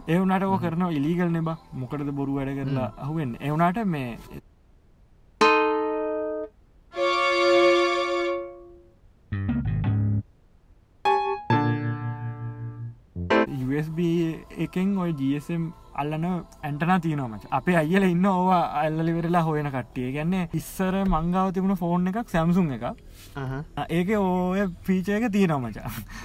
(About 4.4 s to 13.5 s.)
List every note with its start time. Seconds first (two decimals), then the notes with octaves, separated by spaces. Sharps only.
5.41 D#4 A4 D#5 C6
6.95 F4 C#5 D6
9.32 G2
9.48 C#2 A#3 B3
9.64 G#1 B2
9.86 D2 G#2 G#3 C#4
11.05 G4 G#5 A5 C#6
11.50 A#2 D3 A5 G#6
13.16 F2
13.30 A3 C4 E4 G4 D5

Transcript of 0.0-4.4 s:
ඒවනට ඕ කරන ඉලිගල් නෙබ මොකටද බොරු වැඩ කරලා අහුවෙන් එවනට මේ